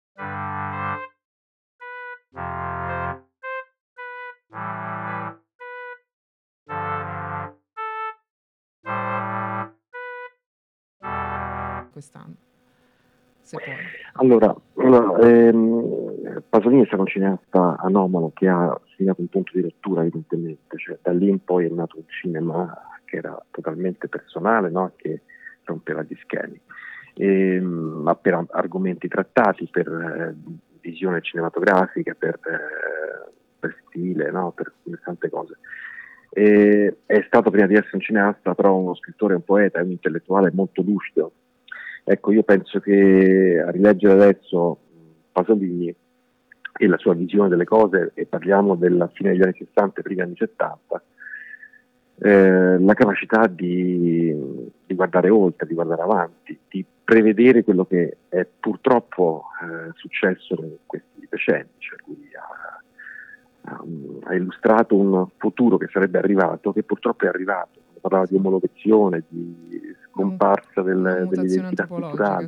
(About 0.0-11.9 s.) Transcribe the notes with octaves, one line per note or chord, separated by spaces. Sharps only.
G2 D3 G3 B4
C5
B4
F2 C3 F3
C5
C5
B4
A2 E3 G3
B4
B4
G2 D3 F3 A4
A4
A2 G3 C5
B4
E2 B2 G3 A4